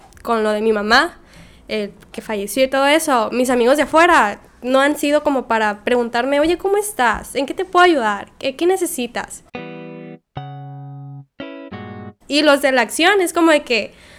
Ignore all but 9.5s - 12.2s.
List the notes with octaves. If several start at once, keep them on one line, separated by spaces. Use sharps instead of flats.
E3 G3 B3
C#3 F#5
C#4 E4 B4
G2 A#2 G#3 F#4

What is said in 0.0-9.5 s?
con lo de mi mamá, eh, que falleció y todo eso, mis amigos de afuera no han sido como para preguntarme, oye, ¿cómo estás? ¿En qué te puedo ayudar? ¿Qué, qué necesitas?